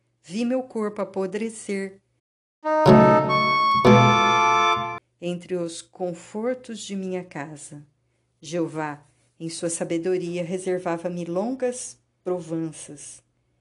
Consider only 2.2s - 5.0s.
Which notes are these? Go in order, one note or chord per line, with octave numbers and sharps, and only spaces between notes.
D#4
C#3 F#3 A3 D#4 A4
C#6
B2 G#3 F4 A4 D6